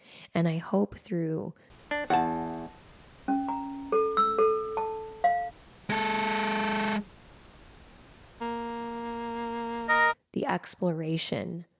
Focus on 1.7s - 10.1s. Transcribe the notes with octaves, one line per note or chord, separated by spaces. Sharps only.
D4
E2 F#5 A5
C#4
A#5
A4
E6
A4
A5
F5
G#3 A4
A#3
A#4 D#5